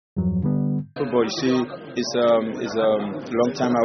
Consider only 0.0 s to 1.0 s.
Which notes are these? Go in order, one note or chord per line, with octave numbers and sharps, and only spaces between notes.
E2 G2 F3 F#3
D3 G3 B3